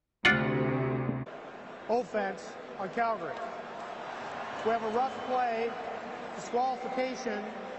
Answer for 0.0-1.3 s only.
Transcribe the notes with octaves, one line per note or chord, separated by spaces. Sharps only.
D2 C3 D4 F4 F#5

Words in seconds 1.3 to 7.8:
offense on Calgary. We have a rough play, disqualification